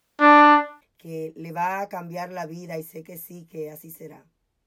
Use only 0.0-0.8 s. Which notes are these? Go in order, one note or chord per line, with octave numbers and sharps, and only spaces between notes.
D4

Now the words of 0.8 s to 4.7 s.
que, le va a cambiar la vida y sé que sí, que así será.